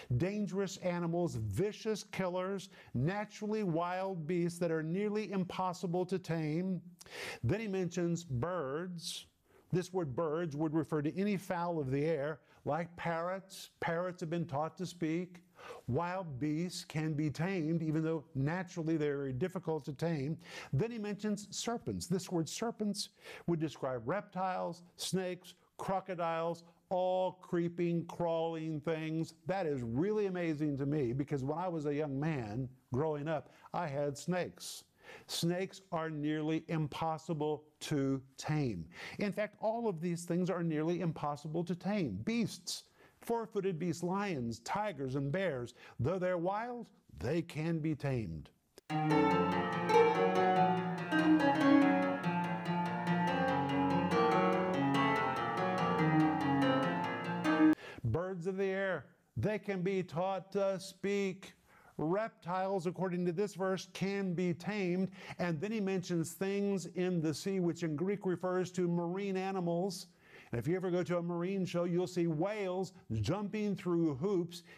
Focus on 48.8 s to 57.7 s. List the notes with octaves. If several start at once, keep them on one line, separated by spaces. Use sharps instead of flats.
D#3
F#2 A4
F3
A#2
F3
A4
A2 A#4
F#3
A#2 F#4
F3
A#2
F3
D#4
F2 F4
C#3 C#4
D#4
A2 C#4
F#3
A#2
F3
A2
F3
A#2
F3
F#2 C4
C#3
F#2
F3
A2 A#3
F#3
F2
C#3
F2 A3
C3
A#2
F#3
F2 A#3
D#3
F#2
C#3
A2 C4
F3
A#2
F3
A#2 D#4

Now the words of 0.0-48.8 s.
dangerous animals, vicious killers, naturally wild beasts that are nearly impossible to tame. Then he mentions birds, this word birds would refer to any fowl of the air, like parrots. Parrots have been taught to speak. Wild beasts can be tamed, even though naturally they're very difficult to tame. Then he mentions serpents. This word serpents would describe reptiles, snakes, crocodiles, all creeping, crawling things. That is really amazing to me because when I was a young man growing up, I had snakes. Snakes are nearly impossible to tame. In fact, all of these things are nearly impossible to tame. Beasts, four footed beasts, lions, tigers, and bears, though they're wild, they can be tamed.